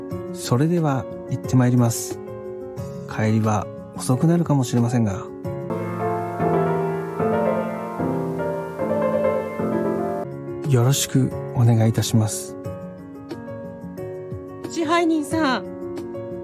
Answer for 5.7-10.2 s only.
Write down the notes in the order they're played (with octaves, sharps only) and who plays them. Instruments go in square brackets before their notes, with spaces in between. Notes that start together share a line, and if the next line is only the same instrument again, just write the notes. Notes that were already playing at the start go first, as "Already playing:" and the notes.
Already playing: [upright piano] A2 F3 A#3 A4 C5
F4 A4
E2 E3 G3 F4 A4
E4 G4
G4 A#4
A#2 F3 A3 F4 A4
A#4 D5
C5 E5
F2 C3 E3 A#3
A#4 D5
G2 E3 A3 C5
D5
C5
D5
A4 C5
C3 F3 A3 D4
E4
E4 G4
D4 F4